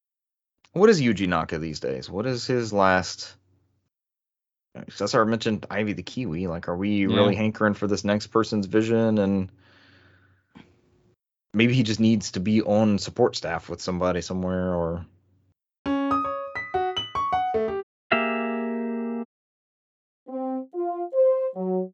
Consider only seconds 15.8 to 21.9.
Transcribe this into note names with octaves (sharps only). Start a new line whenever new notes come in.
C#4
D#6
C#5
B6
F#4
F#7
C#6
F#5
A3
G4
A#3 G4 G#4 E5 F5
C4
F4
C5
F#3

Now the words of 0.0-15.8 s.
What is Yuji Naka these days? What is his last? That's our mentioned Ivy the Kiwi. Like, are we really hankering for this next person's vision? And maybe he just needs to be on support staff with somebody somewhere, or